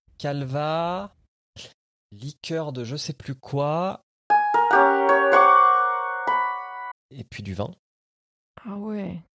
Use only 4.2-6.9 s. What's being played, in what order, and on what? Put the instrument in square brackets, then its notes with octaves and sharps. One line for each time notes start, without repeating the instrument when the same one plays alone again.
[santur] G#5
A#4
C#4 G4 F#5
C#5
C5 F#5 C#6 D6
B5